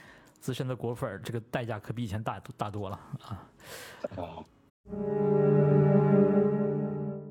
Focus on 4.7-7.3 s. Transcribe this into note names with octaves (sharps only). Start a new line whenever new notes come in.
D3 G3 G#3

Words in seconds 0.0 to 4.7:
资深的果粉，这个代价可比以前大大多了啊。啊，